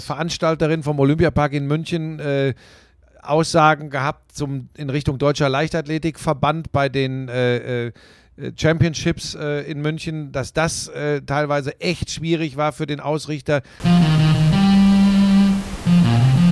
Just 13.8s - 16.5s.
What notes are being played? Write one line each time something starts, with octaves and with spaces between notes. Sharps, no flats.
F3
D#3
D#3
D#3
G3
F3
A#2
C3
F3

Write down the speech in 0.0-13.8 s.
Veranstalterin vom Olympiapark in München äh, Aussagen gehabt zum, in Richtung Deutscher Leichtathletikverband bei den äh, äh, Championships äh, in München, dass das äh, teilweise echt schwierig war für den Ausrichter,